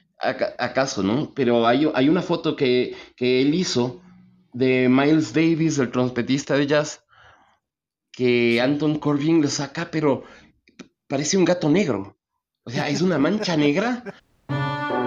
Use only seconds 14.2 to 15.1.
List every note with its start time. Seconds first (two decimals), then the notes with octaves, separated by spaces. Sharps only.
14.49 C#3 D4
14.90 B2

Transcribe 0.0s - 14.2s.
acaso, ¿no? Pero hay, hay una foto que, él hizo de Miles Davis, el trompetista de jazz, que Anton Corbin lo saca, pero parece un gato negro. O sea, es una mancha negra